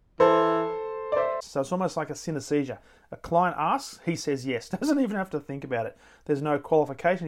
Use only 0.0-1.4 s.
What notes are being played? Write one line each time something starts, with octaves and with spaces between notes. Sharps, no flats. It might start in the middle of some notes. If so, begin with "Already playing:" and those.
E3 A4 C5
D5
C5 E5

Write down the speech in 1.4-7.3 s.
So it's almost like a synesthesia. A client asks, he says yes. Doesn't even have to think about it. There's no qualification.